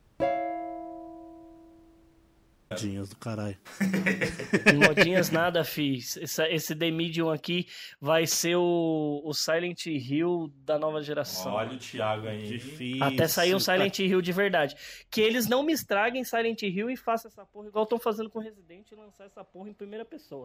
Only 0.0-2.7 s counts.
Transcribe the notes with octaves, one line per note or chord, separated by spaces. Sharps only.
E4 C#5 F5